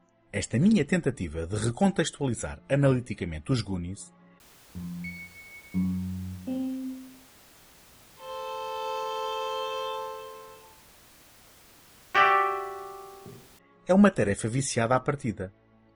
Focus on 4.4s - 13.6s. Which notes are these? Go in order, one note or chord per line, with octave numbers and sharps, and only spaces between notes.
F2
C#7
F#2
C4
A4 C5
F#4 G4 D5 E5 G5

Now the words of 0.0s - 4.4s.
Esta minha tentativa de recontextualizar analiticamente os Goonies